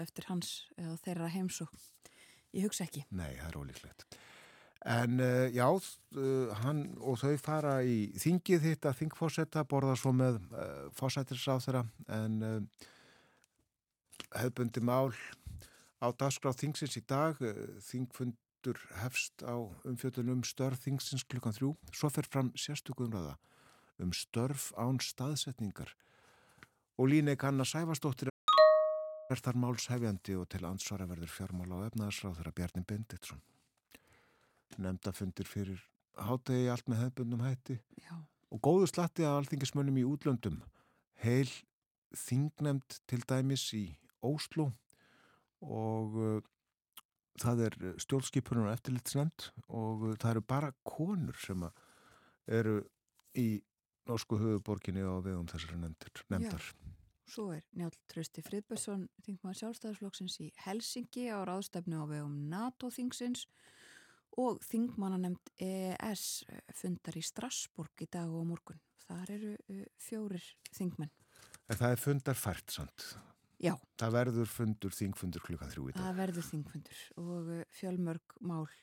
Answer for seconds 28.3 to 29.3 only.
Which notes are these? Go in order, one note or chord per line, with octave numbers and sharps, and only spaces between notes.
D#5 C#6 D#6